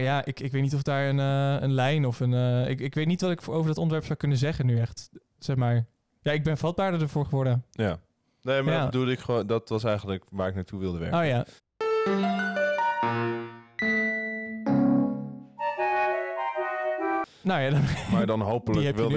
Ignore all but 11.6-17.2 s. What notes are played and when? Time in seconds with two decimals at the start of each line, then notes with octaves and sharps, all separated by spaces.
11.81 A4
12.06 G3
12.23 F5
12.39 F#6
12.56 D5
12.78 A#5
13.03 A#2
13.79 A3 B6
14.67 C#3 G#3 B3 C#4
15.59 D5 A5 A#5
15.77 F#4 D#5 G#5
16.11 C#5 E5
16.35 G5 A#5 C6
16.56 F#4 D#5
16.98 E4 G4 G5